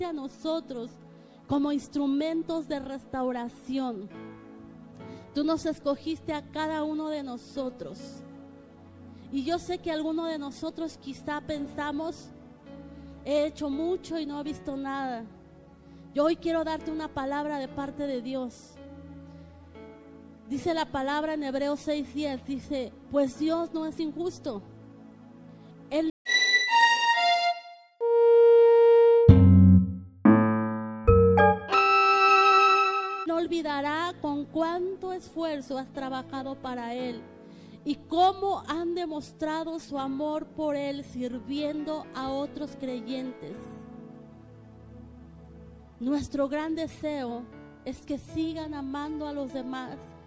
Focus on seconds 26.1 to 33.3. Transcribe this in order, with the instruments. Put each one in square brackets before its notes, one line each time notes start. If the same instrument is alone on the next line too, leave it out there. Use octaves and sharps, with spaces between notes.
[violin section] B6
A#5
F5
[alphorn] A#4
[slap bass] F#2 C4
[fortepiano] A2
[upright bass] F#2 [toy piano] A#4
[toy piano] A4 D5 G#5
[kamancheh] G4 E6